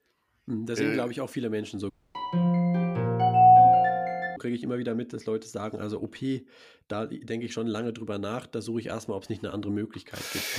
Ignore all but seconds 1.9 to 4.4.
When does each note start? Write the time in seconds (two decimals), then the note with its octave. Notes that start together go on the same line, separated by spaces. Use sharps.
2.15 B5
2.32 F3
2.54 C7
2.74 G4
2.95 A#2
3.19 F#5
3.34 E7
3.56 C4
3.73 F5
3.84 A6
4.07 C7
4.22 A6